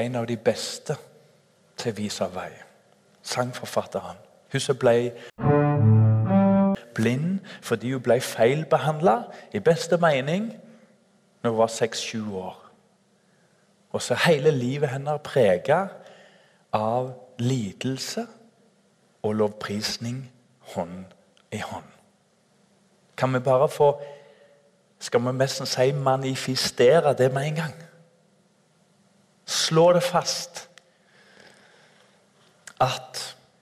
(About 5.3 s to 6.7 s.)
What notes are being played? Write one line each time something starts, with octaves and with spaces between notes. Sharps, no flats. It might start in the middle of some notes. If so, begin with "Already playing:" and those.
D3
A2
G3